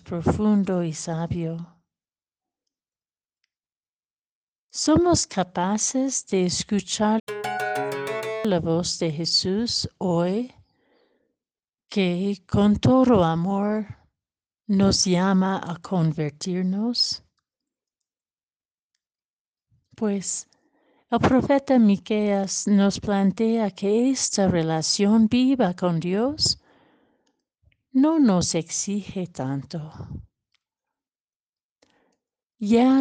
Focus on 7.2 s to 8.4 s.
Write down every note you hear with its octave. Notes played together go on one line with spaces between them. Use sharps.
G#3
G#3 F#5
G#3
C#3
F#3
A3
A3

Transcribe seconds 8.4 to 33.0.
la voz de Jesús hoy que con todo amor nos llama a convertirnos? Pues el profeta Miqueas nos plantea que esta relación viva con Dios no nos exige tanto. Ya